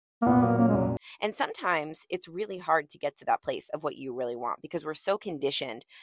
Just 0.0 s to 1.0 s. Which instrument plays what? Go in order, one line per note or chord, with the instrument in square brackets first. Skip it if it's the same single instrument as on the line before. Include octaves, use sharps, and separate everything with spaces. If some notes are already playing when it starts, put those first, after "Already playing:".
[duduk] A#3
[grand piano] A#2 [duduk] B3
[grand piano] F#3 [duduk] A#3
[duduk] A#3 [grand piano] C#4
[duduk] G#3
[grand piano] A#2 [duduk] F#3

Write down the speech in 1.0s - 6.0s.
And sometimes it's really hard to get to that place of what you really want because we're so conditioned